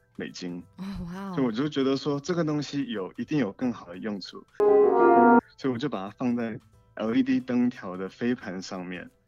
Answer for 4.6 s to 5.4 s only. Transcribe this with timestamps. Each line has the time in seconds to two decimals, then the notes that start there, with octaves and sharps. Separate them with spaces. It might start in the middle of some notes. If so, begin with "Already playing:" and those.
Already playing: G#3 G#4 A4
4.68 G4
4.83 A#3 F#4
5.00 F4
5.16 B3